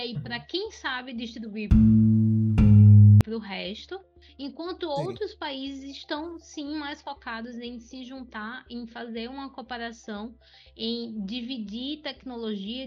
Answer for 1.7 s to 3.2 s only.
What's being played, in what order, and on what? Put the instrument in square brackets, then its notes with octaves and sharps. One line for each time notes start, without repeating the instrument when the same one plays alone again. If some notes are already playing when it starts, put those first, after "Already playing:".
[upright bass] A2
G#2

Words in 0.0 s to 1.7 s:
aí para quem sabe distribuir